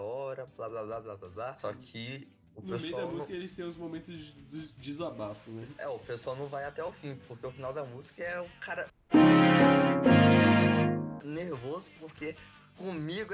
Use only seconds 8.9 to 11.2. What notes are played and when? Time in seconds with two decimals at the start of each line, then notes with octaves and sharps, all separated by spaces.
9.13 C#3 F3 G#3 C4 D#4 F4
9.60 C#4
10.05 G#2 D#3 A#3 C4 F4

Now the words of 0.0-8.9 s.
hora, blá blá blá blá blá blá. Só que o No meio da não- música eles têm os momentos de des- desabafo, né? É, o pessoal não vai até o fim, porque o final da música é o cara